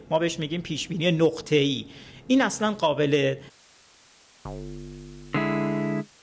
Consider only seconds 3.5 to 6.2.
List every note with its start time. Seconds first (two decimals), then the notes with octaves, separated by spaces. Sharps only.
4.45 G1
5.34 D3 G#3 E4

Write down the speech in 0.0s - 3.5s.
ما بهش میگیم پیشبینی نقطه‌ای. این اصلا قابل